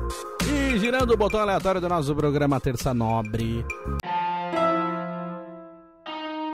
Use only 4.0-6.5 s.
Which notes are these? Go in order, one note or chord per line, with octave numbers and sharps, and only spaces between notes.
F3 A5
E4 E5
D#4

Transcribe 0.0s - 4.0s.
E girando o botão aleatório do nosso programa Terça Nobre.